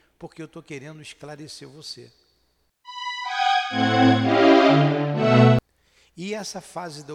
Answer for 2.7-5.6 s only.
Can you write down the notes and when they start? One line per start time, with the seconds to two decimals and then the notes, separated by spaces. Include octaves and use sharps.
2.84 B5
3.22 F#5 G5 D#6 G#6
3.67 A2 C4 F#5 G#6
4.21 C#4 E4 G4 D#5 F5
4.67 D3
5.11 B2 A3 E5 F#5 E6